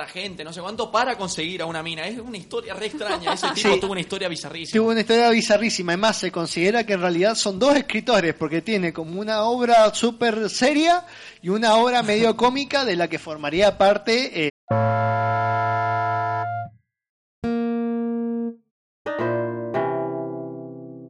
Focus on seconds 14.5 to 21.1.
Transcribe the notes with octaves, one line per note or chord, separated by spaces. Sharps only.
A2 E4 A4 C#5 F5
A#3
D4 D#4 D#5
A#2 E4 C5
C3 E3 C#4